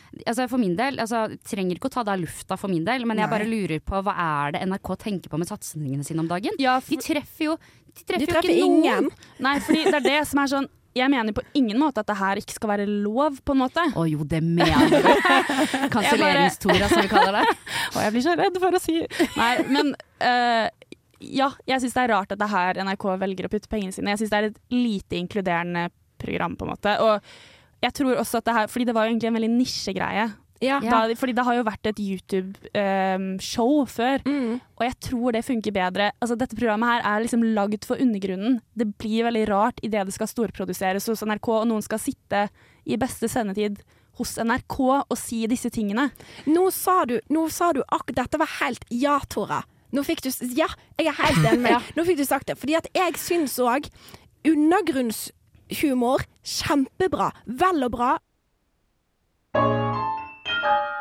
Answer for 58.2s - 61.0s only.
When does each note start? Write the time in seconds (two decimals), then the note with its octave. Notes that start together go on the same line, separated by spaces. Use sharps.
59.54 A#1 G#4 C#5 D#5 C6
59.93 A5 C6
60.17 E7
60.46 F6 A#6 D#7 E7 G7
60.62 D5 G#5 D#6 G6